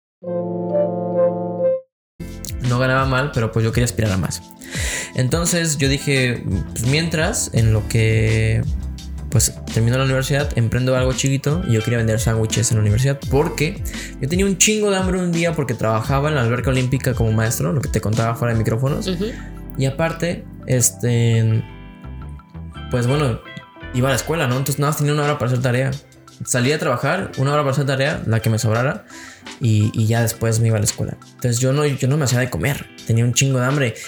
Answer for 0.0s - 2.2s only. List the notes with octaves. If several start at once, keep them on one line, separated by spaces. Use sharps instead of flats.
A2 F3 C5
D5
C5
C5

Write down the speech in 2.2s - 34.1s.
No ganaba mal, pero pues yo quería aspirar a más. Entonces yo dije, pues mientras, en lo que pues termino la universidad, emprendo algo chiquito y yo quería vender sándwiches en la universidad porque yo tenía un chingo de hambre un día porque trabajaba en la alberca olímpica como maestro, lo que te contaba fuera de micrófonos. Y aparte, este, pues bueno, iba a la escuela, ¿no? Entonces nada tenía una hora para hacer tarea. Salía a trabajar, una hora para hacer tarea, la que me sobrara, y, y ya después me iba a la escuela. Entonces yo no, yo no me hacía de comer, tenía un chingo de hambre.